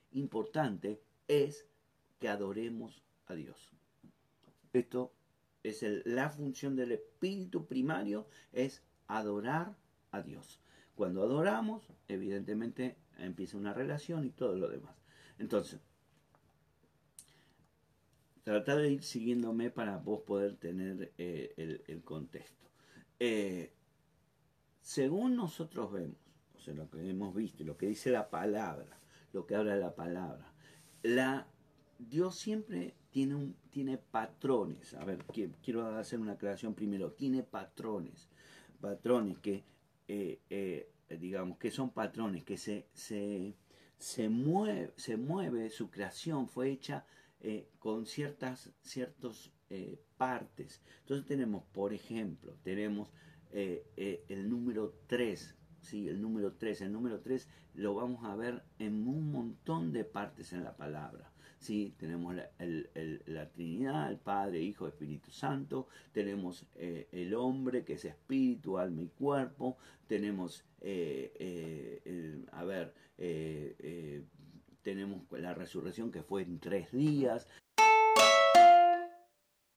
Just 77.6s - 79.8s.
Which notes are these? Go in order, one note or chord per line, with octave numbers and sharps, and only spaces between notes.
A4
C#5 E5
F4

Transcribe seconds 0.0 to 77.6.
importante es que adoremos a Dios. Esto es la función del espíritu primario, es adorar a Dios. Cuando adoramos, evidentemente empieza una relación y todo lo demás. Entonces, tratar de ir siguiéndome para vos poder tener eh, el, contexto. Eh, según nosotros vemos, o sea, lo que hemos visto, lo que dice la palabra, lo que habla la palabra, la, Dios siempre tiene, un, tiene patrones. A ver, quiero hacer una aclaración primero. Tiene patrones. Patrones que, eh, digamos, que son patrones, que se, se, se, mueve, se mueve, su creación fue hecha eh, con ciertas ciertos, eh, partes. Entonces tenemos, por ejemplo, tenemos eh, el número 3, ¿sí? el número 3. El número 3 lo vamos a ver en un montón de partes en la palabra. ¿sí? Tenemos la, Trinidad, el Padre, Hijo, Espíritu Santo. Tenemos el hombre, que es espíritu, alma y cuerpo. Tenemos, a ver, tenemos la resurrección que fue en tres días.